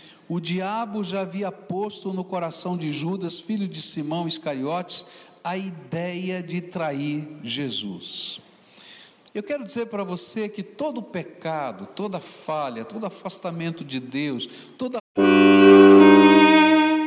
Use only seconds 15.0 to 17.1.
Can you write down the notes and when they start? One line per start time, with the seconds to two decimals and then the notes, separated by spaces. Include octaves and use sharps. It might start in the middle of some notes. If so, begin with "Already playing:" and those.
15.18 G2 F#4 G4
15.99 D#4